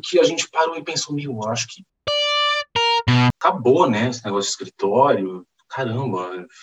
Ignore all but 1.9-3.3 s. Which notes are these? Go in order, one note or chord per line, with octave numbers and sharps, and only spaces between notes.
D5
A#4
B2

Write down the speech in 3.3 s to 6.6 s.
acabou, né, esse negócio de escritório, caramba,